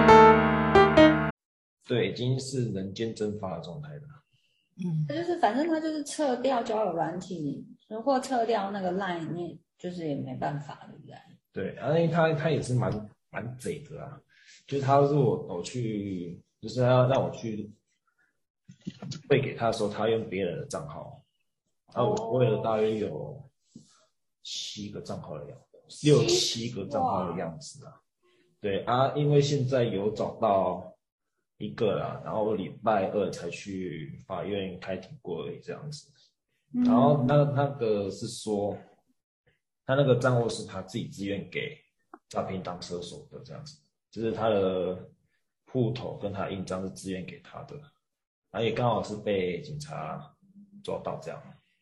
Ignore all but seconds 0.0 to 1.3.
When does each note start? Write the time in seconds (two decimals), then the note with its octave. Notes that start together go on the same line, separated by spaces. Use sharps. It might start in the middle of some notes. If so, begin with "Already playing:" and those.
Already playing: D#2 D#3 A3
0.08 A4
0.75 G4
0.97 D#4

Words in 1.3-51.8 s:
对，已经是人间蒸发的状态了。嗯，他就是，反正他就是撤掉交友软体，或撤掉那个 line，你就是也没办法，对不对？对，因为他他也是蛮蛮贼的啊，就是他如果我去，就是他要让我去汇给他的时候，他用别人的账号，啊，我汇了大约有七个账号的样子，六七个账号的样子啊。对啊，因为现在有找到。一个啦，然后礼拜二才去法院开庭过而已，这样子。然后那那个是说，他那个账户是他自己自愿给诈骗当车手的这样子。就是他的户头跟他印章是自愿给他的，然后也刚好是被警察抓到这样。